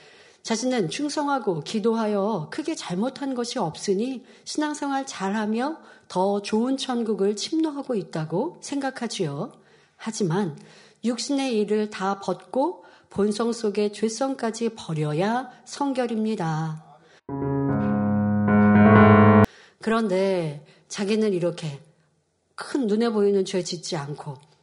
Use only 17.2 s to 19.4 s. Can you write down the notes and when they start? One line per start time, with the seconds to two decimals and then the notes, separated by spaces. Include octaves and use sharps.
17.29 C#3
17.42 C#3
17.69 G#2
18.48 G#2
18.75 G#2
18.85 A2
18.95 G#2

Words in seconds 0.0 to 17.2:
자신은 충성하고 기도하여 크게 잘못한 것이 없으니 신앙생활 잘하며 더 좋은 천국을 침노하고 있다고 생각하지요. 하지만 육신의 일을 다 벗고 본성 속의 죄성까지 버려야 성결입니다.